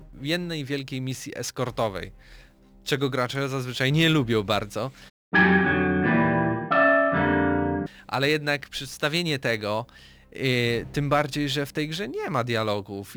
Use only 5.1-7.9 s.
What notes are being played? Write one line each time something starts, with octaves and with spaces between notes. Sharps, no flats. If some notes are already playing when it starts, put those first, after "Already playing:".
F2 F#3 D#4 G4 G5 G#5
F2 D3 F#3
D#2 A#2 E3 G3
C#4 D5 E5
F2 D3 G3 A#3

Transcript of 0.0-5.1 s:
jednej wielkiej misji eskortowej, czego gracze zazwyczaj nie lubią bardzo,